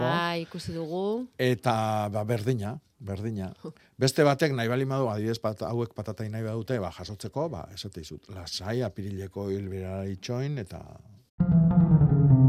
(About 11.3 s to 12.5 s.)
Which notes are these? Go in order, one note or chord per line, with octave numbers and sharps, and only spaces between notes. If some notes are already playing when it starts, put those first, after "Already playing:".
F3
E3
F3
E3
D#3
D3
C#3
C3